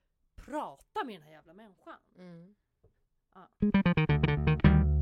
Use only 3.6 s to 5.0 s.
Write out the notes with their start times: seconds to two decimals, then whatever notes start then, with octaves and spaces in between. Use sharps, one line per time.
3.62 G#3
3.74 G3
3.86 F3
3.97 D#3
4.09 D2 D3
4.23 D#3
4.28 D3
4.37 D2
4.47 D#3
4.64 D2 D#3 G3